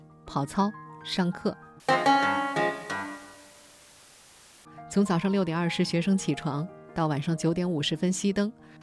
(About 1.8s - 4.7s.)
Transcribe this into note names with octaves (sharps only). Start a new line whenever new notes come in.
F3 G#3 C4
C#4
G2
F3 G#3
G2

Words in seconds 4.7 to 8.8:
从早上六点二十学生起床到晚上九点五十分熄灯，